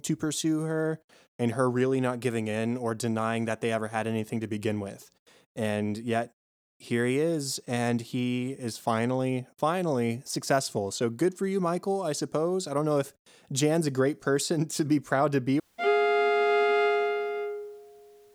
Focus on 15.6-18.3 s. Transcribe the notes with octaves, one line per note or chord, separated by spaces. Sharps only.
G#4 F5